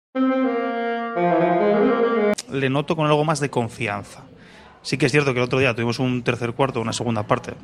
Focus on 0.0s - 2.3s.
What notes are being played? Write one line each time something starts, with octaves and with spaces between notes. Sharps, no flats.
C4
C4
A#3
F3
E3
F3
F3
G#3
A#3
C4
A#3
A#3
G#3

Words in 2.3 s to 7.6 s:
le noto con algo más de confianza. Sí que es cierto que el otro día tuvimos un tercer cuarto, una segunda parte,